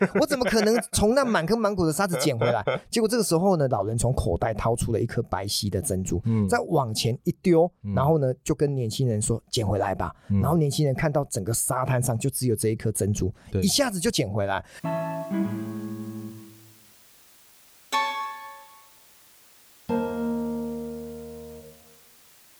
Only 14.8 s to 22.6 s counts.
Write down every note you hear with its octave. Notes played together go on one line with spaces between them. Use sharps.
E3 C#4 E5 A5
G3 G#3 E4
A2 G#3
C#5 A5 C#6
D#2 A#3 C5 A5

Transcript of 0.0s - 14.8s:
我怎么可能从那满坑满谷的沙子捡回来？” 结果这个时候呢，老人从口袋掏出了一颗白皙的珍珠，嗯，再往前一丢，然后呢，就跟年轻人说：“捡回来吧。”然后年轻人看到整个沙滩上就只有这一颗珍珠，一下子就捡回来。